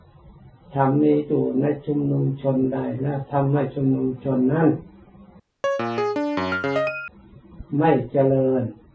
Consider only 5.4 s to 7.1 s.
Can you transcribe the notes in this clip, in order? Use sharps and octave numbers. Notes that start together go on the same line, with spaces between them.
C#5
A#2
G#4
D4
F#2
F6
C#3
D#5
D#7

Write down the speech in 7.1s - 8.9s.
ไม่เจริญ